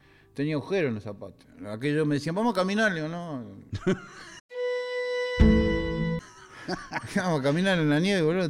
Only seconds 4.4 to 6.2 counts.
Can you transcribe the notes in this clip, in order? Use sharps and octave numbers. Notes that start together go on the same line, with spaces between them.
B4
E3 A3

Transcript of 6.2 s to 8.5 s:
vamos a caminar en la nieve, boludo.